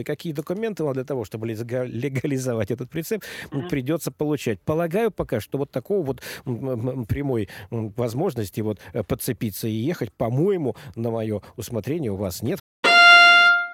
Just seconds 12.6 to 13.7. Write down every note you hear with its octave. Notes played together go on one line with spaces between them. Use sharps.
F5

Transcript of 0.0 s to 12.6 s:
и какие документы вам для того, чтобы легализовать этот прицеп, придется получать. Полагаю пока, что вот такого вот прямой возможности вот э, подцепиться и ехать, по-моему, на мое усмотрение у вас нет,